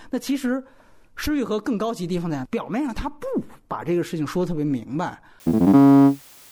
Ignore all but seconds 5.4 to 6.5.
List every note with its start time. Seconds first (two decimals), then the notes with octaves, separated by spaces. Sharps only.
5.46 E2
5.53 A2
5.60 F2
5.67 G2
5.73 C#3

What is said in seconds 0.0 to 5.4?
那其实施玉和更高级地方在表面上他不把这个事情说的特别明白。